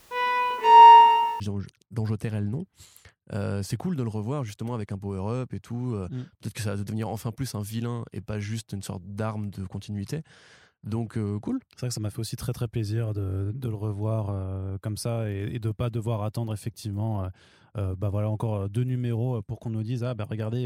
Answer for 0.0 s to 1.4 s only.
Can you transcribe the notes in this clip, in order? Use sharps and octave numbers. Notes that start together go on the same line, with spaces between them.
B4
A4 A#5